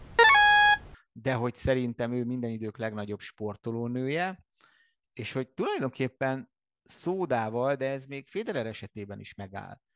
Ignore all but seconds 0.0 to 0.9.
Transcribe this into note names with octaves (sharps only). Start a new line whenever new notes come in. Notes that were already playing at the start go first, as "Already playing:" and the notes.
A#4
A5
C#6
G#5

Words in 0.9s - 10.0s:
de hogy szerintem ő minden idők legnagyobb sportolónője, és hogy tulajdonképpen szódával, de ez még Federer esetében is megáll.